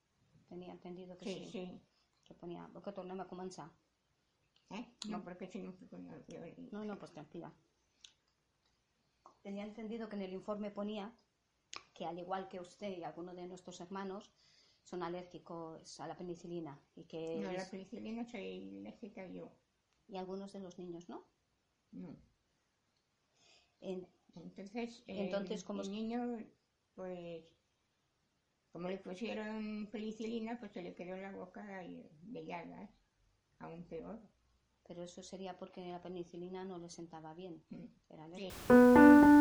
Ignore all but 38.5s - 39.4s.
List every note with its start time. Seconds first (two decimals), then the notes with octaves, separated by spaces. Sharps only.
38.70 B3
38.96 D4
39.23 D4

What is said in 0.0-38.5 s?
Tenía entendido que sí. Sí, Que ponía, porque tornem a començar. Eh? No, porque si no... No, no, pues tranquila. Tenía entendido que en el informe ponía que al igual que usted y algunos de nuestros hermanos son alérgicos a la penicilina y que No, la es- penicilina soy alérgica yo. y algunos de los niños, ¿no? No. En- Entonces, Entonces, ¿cómo el es- niño, pues, como le pusieron penicilina, pues se le quedó en la boca de llagas, aún peor. pero eso sería porque la penicilina no le sentaba bien. Mm. Era alérgico.